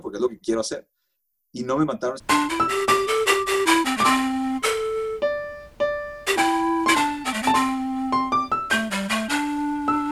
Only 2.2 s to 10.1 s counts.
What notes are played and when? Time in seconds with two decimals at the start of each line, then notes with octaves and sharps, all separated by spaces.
2.29 D4 C6
2.49 E4
2.60 E6
2.69 G4
2.88 G4 D6
3.08 A4
3.27 G4
3.46 G4
3.67 E4
3.85 C4
3.97 A3
4.00 D6
4.04 C4 C6
4.63 A4
5.22 D5
5.80 D5
6.27 G4
6.37 E4 G5
6.86 E4 C6
6.96 D4 A5
7.25 C4
7.34 A3
7.43 C4
7.47 A5
7.54 C4 C6
8.12 C6
8.32 D6
8.52 E6
8.71 A3 G6
8.91 G3
9.09 A3
9.29 D4
9.88 E6